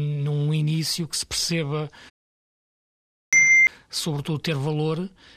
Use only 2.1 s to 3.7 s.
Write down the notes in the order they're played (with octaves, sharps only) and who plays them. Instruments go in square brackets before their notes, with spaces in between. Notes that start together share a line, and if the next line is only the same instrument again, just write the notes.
[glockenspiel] C7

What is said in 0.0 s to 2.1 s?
num início que se perceba,